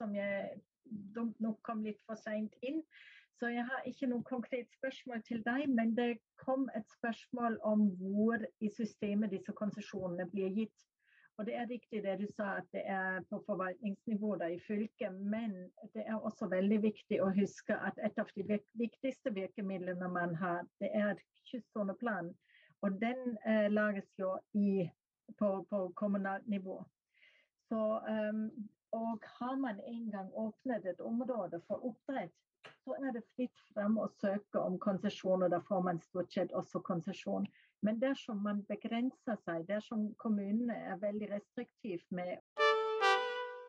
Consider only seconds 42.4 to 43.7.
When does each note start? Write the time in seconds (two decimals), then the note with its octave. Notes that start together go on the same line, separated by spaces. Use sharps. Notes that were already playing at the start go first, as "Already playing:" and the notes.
42.58 A4 D5
43.01 G4 B4